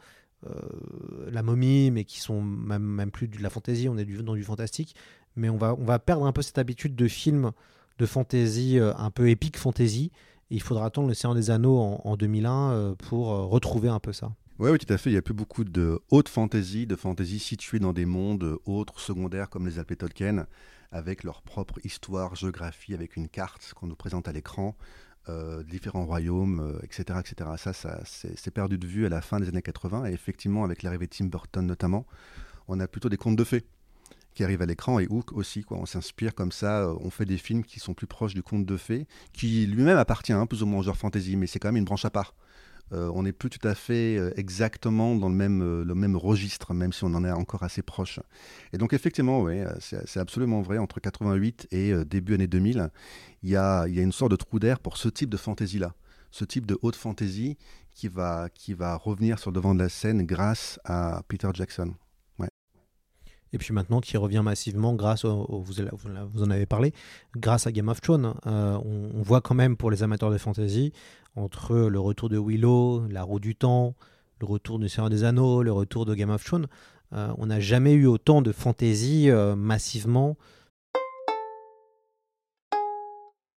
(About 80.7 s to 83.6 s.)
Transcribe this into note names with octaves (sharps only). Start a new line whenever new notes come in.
C5
A4
G#4